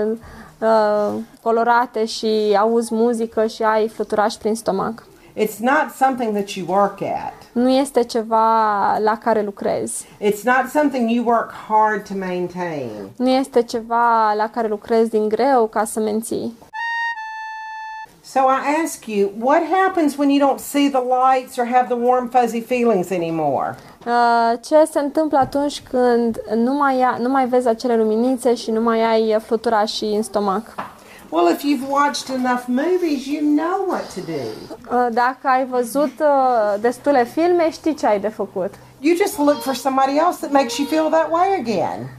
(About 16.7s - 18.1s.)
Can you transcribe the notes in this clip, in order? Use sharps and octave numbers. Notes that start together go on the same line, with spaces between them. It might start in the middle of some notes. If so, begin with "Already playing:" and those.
A5
A#5
A5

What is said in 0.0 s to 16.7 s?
uh, colorate și auzi muzică și ai fluturași prin stomac. It's not something that you work at. Nu este ceva la care lucrezi. It's not something you work hard to maintain. Nu este ceva la care lucrezi din greu ca să menții.